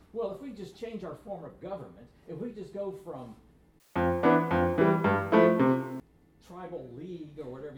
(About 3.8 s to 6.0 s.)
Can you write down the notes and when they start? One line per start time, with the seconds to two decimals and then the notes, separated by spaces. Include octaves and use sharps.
3.96 F2
4.23 E3 B3 D4
4.51 F2
4.78 E3 G3
5.04 G2
5.32 F3 A3 E4
5.59 C3